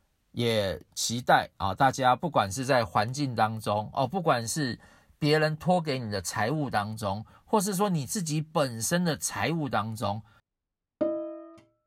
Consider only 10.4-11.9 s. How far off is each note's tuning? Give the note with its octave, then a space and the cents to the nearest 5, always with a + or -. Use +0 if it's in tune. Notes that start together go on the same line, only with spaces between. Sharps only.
E4 +0 D#5 -25